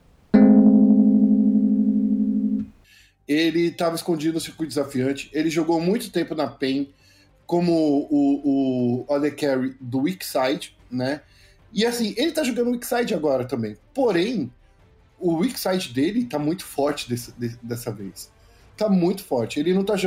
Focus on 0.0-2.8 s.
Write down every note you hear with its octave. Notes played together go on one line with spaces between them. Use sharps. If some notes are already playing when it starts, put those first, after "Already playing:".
G#3 A3 C4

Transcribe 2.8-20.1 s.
ele estava escondido no circuito desafiante. Ele jogou muito tempo na PEN como o, o AD Carry do Weak Side, né? E assim, ele tá jogando Weak Side agora também. Porém, o Weak Side dele tá muito forte desse, de, dessa vez. Tá muito forte. Ele não tá